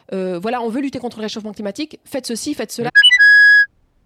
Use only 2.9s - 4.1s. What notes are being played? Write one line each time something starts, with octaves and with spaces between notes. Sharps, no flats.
G#6
F#7
B6
G#6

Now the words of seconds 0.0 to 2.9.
voilà, on veut lutter contre le réchauffement climatique, faites ceci, faites cela.